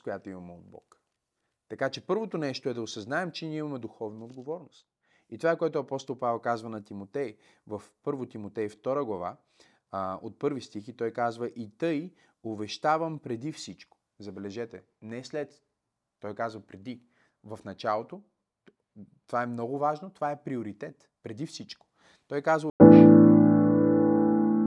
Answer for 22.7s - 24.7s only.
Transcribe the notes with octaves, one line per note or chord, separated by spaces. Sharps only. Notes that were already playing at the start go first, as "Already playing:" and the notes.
A2 E3 B3 D4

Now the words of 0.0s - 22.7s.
която имаме от Бог. Така че първото нещо е да осъзнаем, че ние имаме духовна отговорност. И това е което апостол Павел казва на Тимотей в 1 Тимотей 2 глава, а, от първи стих и той казва и тъй увещавам преди всичко. Забележете, не след. Той казва преди. В началото това е много важно, това е приоритет, преди всичко. Той казва,